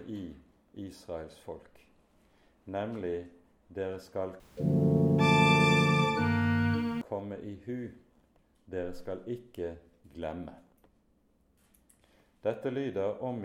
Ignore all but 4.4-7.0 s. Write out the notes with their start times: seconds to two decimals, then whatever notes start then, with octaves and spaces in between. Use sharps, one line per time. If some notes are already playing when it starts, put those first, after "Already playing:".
4.59 F#2 A#2 D3 F3 A3
5.20 A5 D6
6.17 G2 D#3 A#3 F#6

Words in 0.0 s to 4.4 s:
i Israels folk, nemlig dere skal